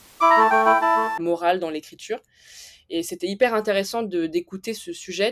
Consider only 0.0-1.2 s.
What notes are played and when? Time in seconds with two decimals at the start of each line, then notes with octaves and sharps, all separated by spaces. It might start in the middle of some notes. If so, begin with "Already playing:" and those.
0.21 E4 D6
0.31 A#5
0.37 A3 A5
0.51 A3 G5
0.65 E4 G5
0.82 E4 A5
0.96 A3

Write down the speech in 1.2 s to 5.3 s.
morale dans l'écriture. Et c'était hyper intéressant d'écouter ce sujet.